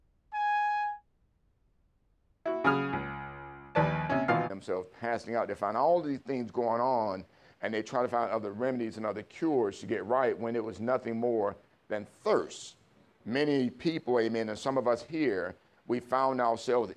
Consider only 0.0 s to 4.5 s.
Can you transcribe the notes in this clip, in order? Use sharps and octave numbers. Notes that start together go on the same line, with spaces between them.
G#5
E4 F#4
C#3 F#3 G#4 B5 D#6 F6
C#2
A#1 D#2 B4 D5 A5
C3 C#4
G#1 B2 E3 F4 F5